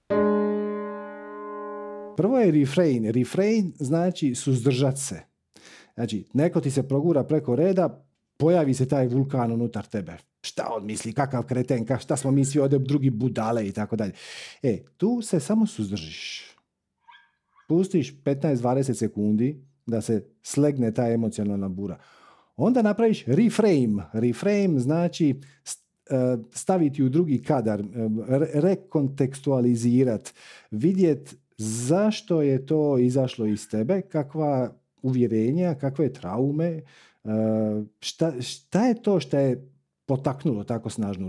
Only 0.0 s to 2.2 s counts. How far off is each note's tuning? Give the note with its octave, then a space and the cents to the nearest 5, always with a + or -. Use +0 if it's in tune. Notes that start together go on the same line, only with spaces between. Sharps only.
G#3 +0 D4 -5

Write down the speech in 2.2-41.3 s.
prvo je refrain. Refrain znači suzdržat se. Znači neko ti se progura preko reda, pojavi se taj vulkan unutar tebe. Šta on misli, kakav kreten, šta smo mi svi ovdje drugi budale i tako dalje. E, tu se samo suzdržiš. Pustiš 15-20 sekundi, da se slegne ta emocionalna bura. Onda napraviš reframe. Reframe znači e, staviti u drugi kadar, e, rekontekstualizirati, vidjeti zašto je to izašlo iz tebe, kakva uvjerenja, kakve traume, e, šta, šta je to što je potaknulo tako snažnu